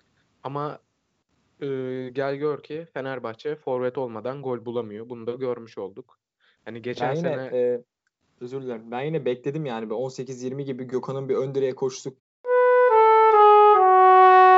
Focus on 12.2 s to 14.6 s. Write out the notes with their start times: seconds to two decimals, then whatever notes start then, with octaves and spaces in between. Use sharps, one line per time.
12.47 B4
12.90 A4
13.32 G#4
13.75 F#4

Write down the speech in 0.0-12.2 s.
Ama e, gel gör ki Fenerbahçe forvet olmadan gol bulamıyor. Bunu da görmüş olduk. Hani geçen Ben yine sene e, özür dilerim. Ben yine bekledim yani. Bir 18-20 gibi Gökhan'ın bir ön direğe koştuk